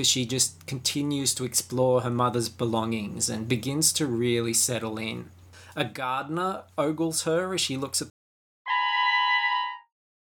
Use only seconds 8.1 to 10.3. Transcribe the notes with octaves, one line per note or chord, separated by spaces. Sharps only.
G#5 A#5 B5